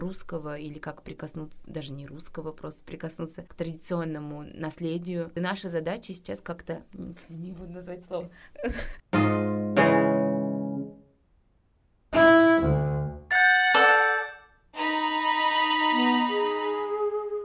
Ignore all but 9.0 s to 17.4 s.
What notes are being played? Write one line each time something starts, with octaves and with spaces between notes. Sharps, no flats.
G#2 F4 D#5
C#3 E3 G#3 C#5
E4
D2
F#5 G6 A6
A4 D5
D#4 A#5 B5
B3
G#4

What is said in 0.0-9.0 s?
русского или как прикоснуться, даже не русского, просто прикоснуться к традиционному наследию. И наша задача сейчас как-то, не буду назвать слово,